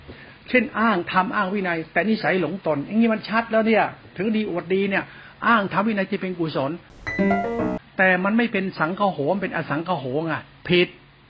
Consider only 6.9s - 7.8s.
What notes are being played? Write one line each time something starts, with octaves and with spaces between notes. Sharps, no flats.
B6
G3
F5
A#3
B1